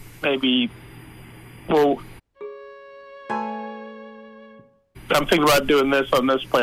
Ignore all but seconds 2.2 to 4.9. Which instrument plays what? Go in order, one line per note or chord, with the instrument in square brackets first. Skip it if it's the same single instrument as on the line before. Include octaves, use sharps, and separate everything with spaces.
[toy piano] G#4 [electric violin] C#5
[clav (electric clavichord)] A3 B4 [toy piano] F#4 [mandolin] G#5